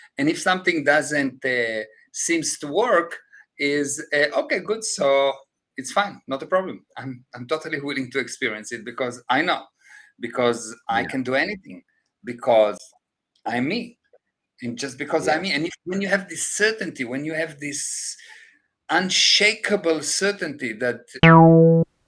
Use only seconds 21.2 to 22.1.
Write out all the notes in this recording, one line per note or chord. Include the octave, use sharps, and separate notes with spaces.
E3